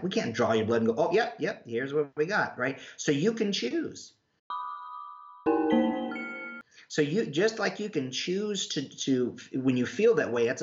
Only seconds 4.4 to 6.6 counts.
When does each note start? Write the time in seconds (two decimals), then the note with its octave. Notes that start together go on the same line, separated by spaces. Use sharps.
4.50 B5 D6 D#6
5.46 D#4 E4 A#4 G5 G#5
5.70 A#3 C5 A5 B6 G7
6.11 F6 C#7